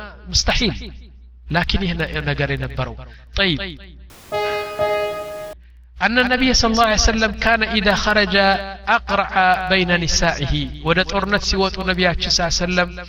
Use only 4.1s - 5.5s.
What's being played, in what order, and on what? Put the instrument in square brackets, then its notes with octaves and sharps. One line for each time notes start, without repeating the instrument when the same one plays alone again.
[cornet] G#4 [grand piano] D#5
[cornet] G#4 [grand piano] D#5